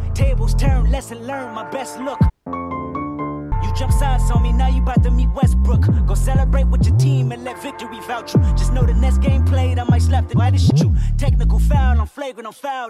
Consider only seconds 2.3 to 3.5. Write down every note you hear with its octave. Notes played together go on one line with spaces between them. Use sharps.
F2
C#6
D2 C6
D3 C#6
D2 C6